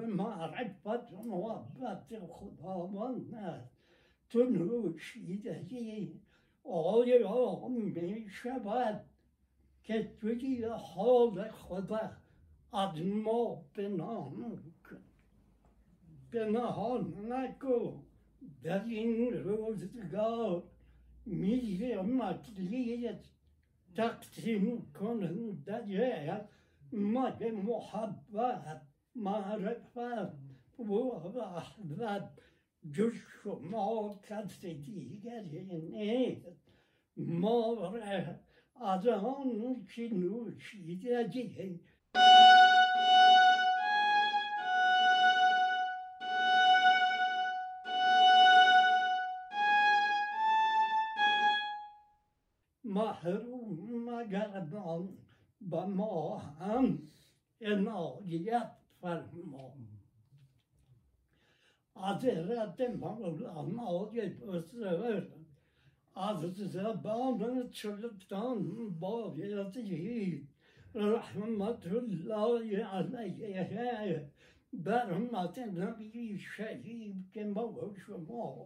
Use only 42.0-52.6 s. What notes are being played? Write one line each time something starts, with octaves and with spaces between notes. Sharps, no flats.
F#5
F#5
G#5
F#5
F#5
F#5
G#5
A5
G#5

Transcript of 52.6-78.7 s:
محروم مگردان به ما هم عنایت فرما حضرت مولانای بزرگ از زبان سلطان بایزید رحمت الله علیه بر نبی شریف که ما و شما